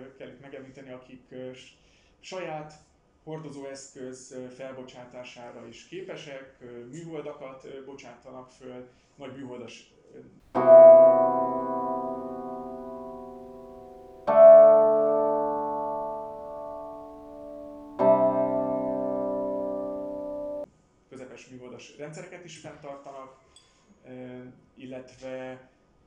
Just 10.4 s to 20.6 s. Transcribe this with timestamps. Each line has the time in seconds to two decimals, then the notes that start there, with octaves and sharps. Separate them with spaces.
10.55 C3 E3 B3 F#4
14.27 D3 A3 D4
17.99 C3 G3 D4